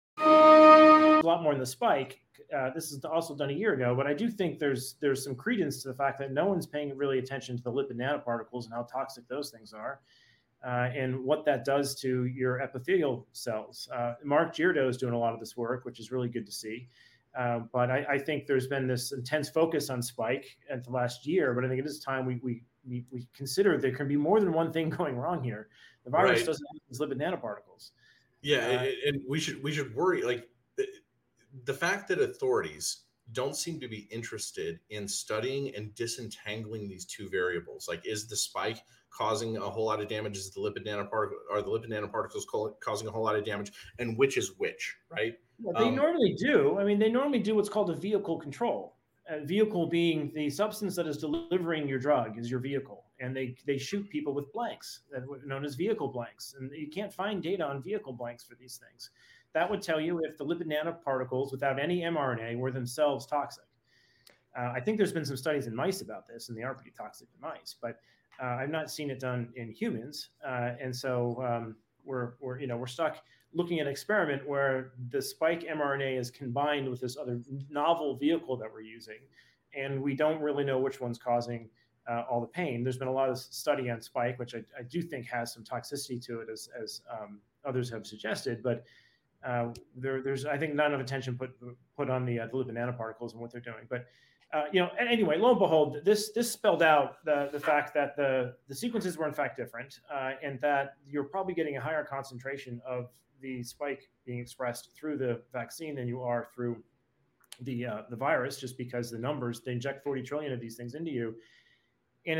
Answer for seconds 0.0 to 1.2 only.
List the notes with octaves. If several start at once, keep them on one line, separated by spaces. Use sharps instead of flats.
D#4 D#5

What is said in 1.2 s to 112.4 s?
a lot more on the spike. Uh, this is also done a year ago, but I do think there's there's some credence to the fact that no one's paying really attention to the lipid nanoparticles and how toxic those things are, uh, and what that does to your epithelial cells. Uh, Mark Giordano is doing a lot of this work, which is really good to see. Uh, but I, I, think there's been this intense focus on spike at the last year. But I think it is time we we we, we consider there can be more than one thing going wrong here. The virus right. doesn't have these lipid nanoparticles. Yeah, uh, and we should we should worry like the, the fact that authorities don't seem to be interested in studying and disentangling these two variables. Like, is the spike causing a whole lot of damage? Is the lipid nanoparticle are the lipid nanoparticles causing a whole lot of damage? And which is which, right? Well, they um, normally do. I mean, they normally do what's called a vehicle control. Vehicle being the substance that is delivering your drug is your vehicle, and they they shoot people with blanks, that known as vehicle blanks, and you can't find data on vehicle blanks for these things. That would tell you if the lipid nanoparticles without any mRNA were themselves toxic. Uh, I think there's been some studies in mice about this, and they are pretty toxic to mice, but uh, I've not seen it done in humans, uh, and so um, we're we're you know we're stuck looking at an experiment where the spike mRNA is combined with this other novel vehicle that we're using, and we don't really know which one's causing uh, all the pain. There's been a lot of study on spike, which I, I do think has some toxicity to it, as, as um, others have suggested. But uh, there, there's, I think, not enough attention put put on the, uh, the lipid nanoparticles and what they're doing. But uh, you know, anyway, lo and behold, this this spelled out the the fact that the the sequences were in fact different, uh, and that you're probably getting a higher concentration of the spike being expressed through the vaccine than you are through the uh, the virus, just because the numbers they inject 40 trillion of these things into you, and